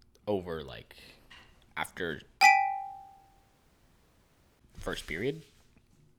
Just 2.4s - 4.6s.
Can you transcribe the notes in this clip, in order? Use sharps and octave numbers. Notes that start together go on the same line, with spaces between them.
G5 G#5 B6 D7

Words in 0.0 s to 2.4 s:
over like after